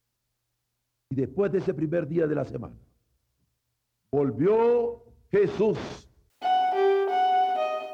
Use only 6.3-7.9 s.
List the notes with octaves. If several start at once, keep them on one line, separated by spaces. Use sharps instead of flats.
F#5
G4
F#5
D#5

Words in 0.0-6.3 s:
Y después de ese primer día de la semana, volvió Jesús